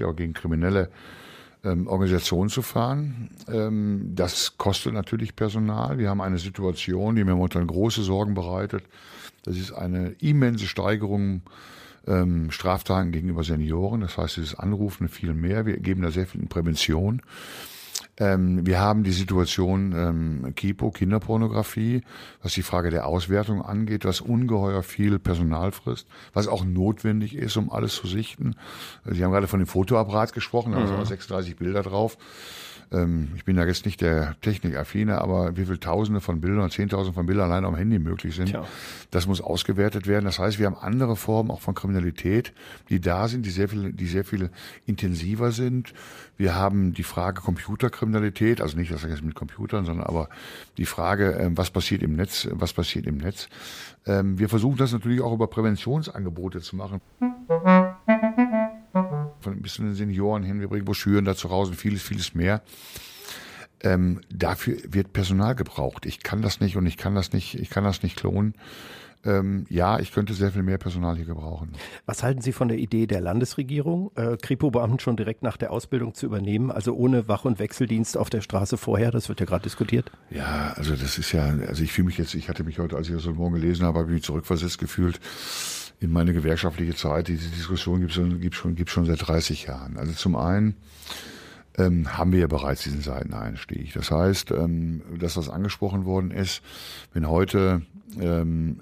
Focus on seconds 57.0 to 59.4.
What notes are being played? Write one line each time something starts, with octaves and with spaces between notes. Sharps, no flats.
B3
E3
F#3
A3
A3
B3
A3
F#3
D3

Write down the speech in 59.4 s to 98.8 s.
von ein bisschen den Senioren hin. Wir bringen Broschüren dazu raus und vieles, vieles mehr. Ähm, dafür wird Personal gebraucht. Ich kann das nicht und ich kann das nicht, ich kann das nicht klonen. Ähm, ja, ich könnte sehr viel mehr Personal hier gebrauchen. Was halten Sie von der Idee der Landesregierung, äh, Kripo-Beamten schon direkt nach der Ausbildung zu übernehmen, also ohne Wach- und Wechseldienst auf der Straße vorher? Das wird ja gerade diskutiert. Ja, also das ist ja, also ich fühle mich jetzt, ich hatte mich heute, als ich das so morgen gelesen habe, habe ich mich zurückversetzt gefühlt in meine gewerkschaftliche Zeit. Diese Diskussion gibt es schon, gibt schon, gibt schon seit 30 Jahren. Also zum einen ähm, haben wir ja bereits diesen Seiteneinstieg. Das heißt, ähm, das, was angesprochen worden ist, wenn heute ähm,